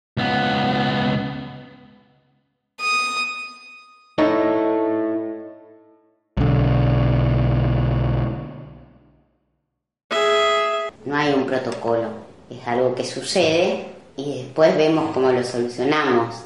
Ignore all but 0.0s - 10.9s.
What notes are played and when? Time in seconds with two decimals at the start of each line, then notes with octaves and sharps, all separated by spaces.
0.17 C#2 B3
2.81 D#6
4.18 D#4 E4 A4 C#5
6.37 B1 D3
10.11 G#4 E5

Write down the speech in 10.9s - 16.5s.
No hay un protocolo, es algo que sucede y después vemos cómo lo solucionamos.